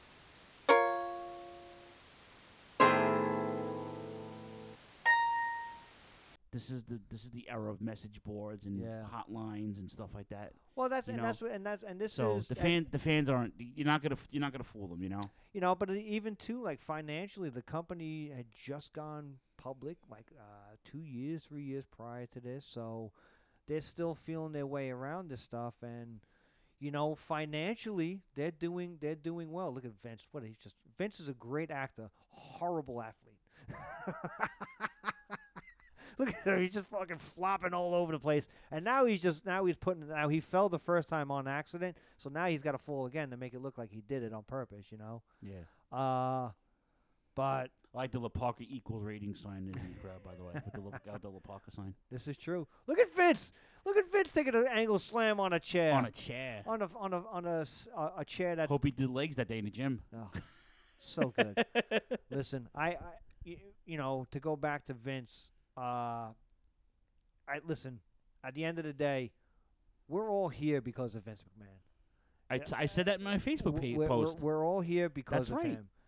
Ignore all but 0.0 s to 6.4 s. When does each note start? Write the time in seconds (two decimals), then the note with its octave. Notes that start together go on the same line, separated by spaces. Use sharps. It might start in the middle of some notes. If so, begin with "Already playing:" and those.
0.69 F4 A#4 C#5
2.80 A2 D#3 A3 B3 G#4 C5
5.06 A#5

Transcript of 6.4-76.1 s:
This is the this is the era of message boards and Yeah. hotlines and stuff like that. Well, that's and know? that's what and that's and this so is the fan the fans aren't. You're not gonna you're not gonna fool them, you know. You know, but even too, like financially, the company had just gone public, like uh, two years, three years prior to this. So they're still feeling their way around this stuff, and you know, financially, they're doing they're doing well. Look at Vince. What he's just Vince is a great actor, horrible athlete. Look at him. He's just fucking flopping all over the place. And now he's just now he's putting now he fell the first time on accident, so now he's got to fall again to make it look like he did it on purpose. You know. Yeah. Uh, but like the La equals rating sign in the crowd, by the way. With the got the sign this is true. Look at Vince. Look at Vince taking an angle slam on a chair. on a chair. On a on a on a a, a chair that Hope he did legs that day in the gym. Oh, so good. Listen, I, you know, to go back to Vince, uh, I listen. At the end of the day, we're all here because of Vince McMahon. I, t- I said that in my Facebook we're, post. We're, we're all here because That's of right.